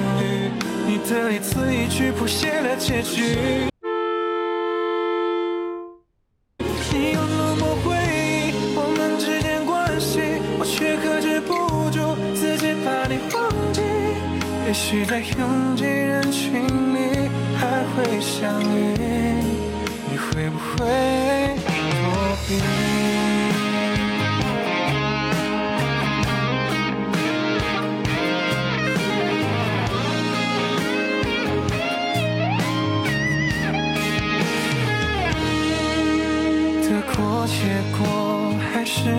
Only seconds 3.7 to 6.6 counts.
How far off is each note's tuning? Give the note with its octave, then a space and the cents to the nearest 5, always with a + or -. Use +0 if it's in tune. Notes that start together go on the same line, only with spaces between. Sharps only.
F4 -10 A4 +0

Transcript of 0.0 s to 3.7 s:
愈。你的一字一句谱写了结局，